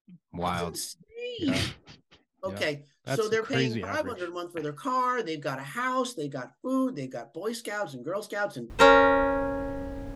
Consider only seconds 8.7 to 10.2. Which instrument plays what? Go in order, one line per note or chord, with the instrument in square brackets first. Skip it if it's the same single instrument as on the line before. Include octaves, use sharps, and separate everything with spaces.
[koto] C#4 A#4 C5